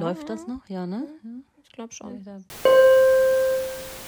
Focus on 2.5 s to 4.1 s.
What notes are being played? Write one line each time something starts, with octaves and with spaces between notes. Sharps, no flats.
C5